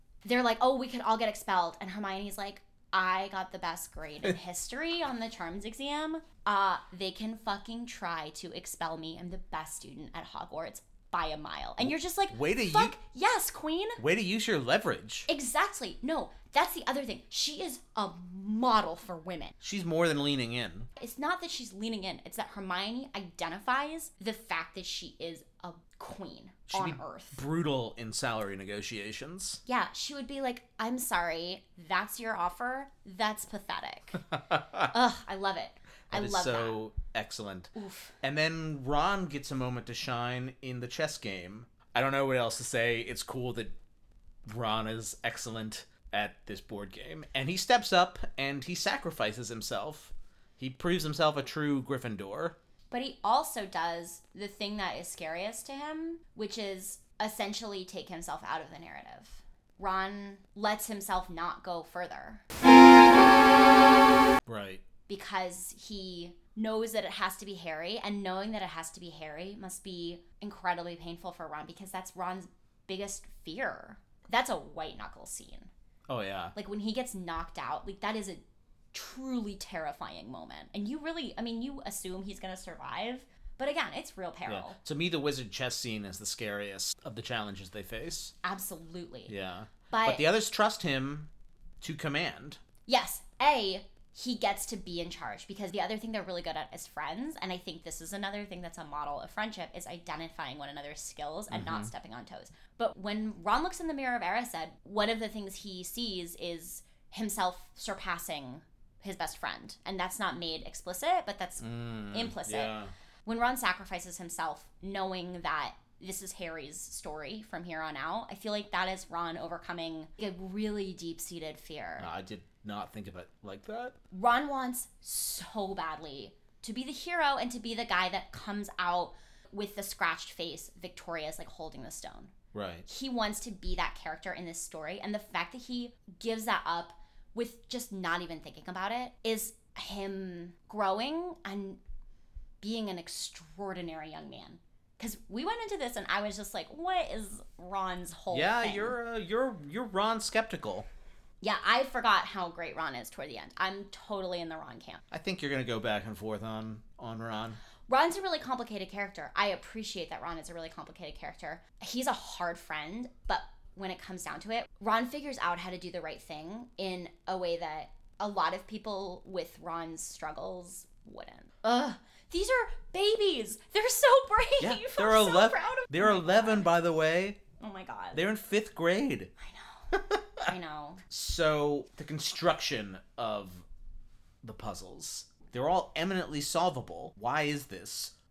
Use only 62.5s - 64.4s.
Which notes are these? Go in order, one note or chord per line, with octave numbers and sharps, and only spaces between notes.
C4 F4 A#4 G#5
C4 C#4 G4 A4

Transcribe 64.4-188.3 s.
Right. because he knows that it has to be Harry, and knowing that it has to be Harry must be incredibly painful for Ron because that's Ron's biggest fear. That's a white knuckle scene. Oh, yeah. Like when he gets knocked out, like that is a truly terrifying moment. And you really, I mean, you assume he's going to survive, but again, it's real peril. Yeah. To me, the wizard chess scene is the scariest of the challenges they face. Absolutely. Yeah. But- but the others trust him to command. Yes, A, he gets to be in charge because the other thing they're really good at is friends. And I think this is another thing that's a model of friendship is identifying one another's skills and not mm-hmm. stepping on toes. But when Ron looks in the mirror of Erised, one of the things he sees is himself surpassing his best friend. And that's not made explicit, but that's mm, implicit. yeah. When Ron sacrifices himself, knowing that this is Harry's story from here on out, I feel like that is Ron overcoming a really deep seated fear. I did not think of it like that. Ron wants so badly to be the hero and to be the guy that comes out with the scratched face, victorious, like holding the stone. Right. He wants to be that character in this story, and the fact that he gives that up with just not even thinking about it is him growing and being an extraordinary young man. Because we went into this and I was just like, what is Ron's whole Yeah, thing? you're uh, you're you're Ron skeptical. Yeah, I forgot how great Ron is toward the end. I'm totally in the Ron camp. I think you're gonna go back and forth on on Ron. Ron's a really complicated character. I appreciate that Ron is a really complicated character. He's a hard friend, but when it comes down to it, Ron figures out how to do the right thing in a way that a lot of people with Ron's struggles wouldn't. Ugh, these are babies. They're so brave. Yeah, I'm they're so eleven. proud of They're eleven, by the way. Oh my god. They're in fifth grade. I know. I know. So the construction of the puzzles, they're all eminently solvable. Why is this?